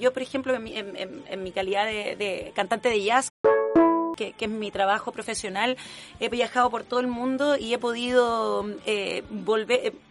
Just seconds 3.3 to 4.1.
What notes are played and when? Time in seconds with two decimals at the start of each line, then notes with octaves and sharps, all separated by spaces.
3.44 A4 C#5
3.76 E4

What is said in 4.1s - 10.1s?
que, que es mi trabajo profesional, he viajado por todo el mundo y he podido eh, volver... eh,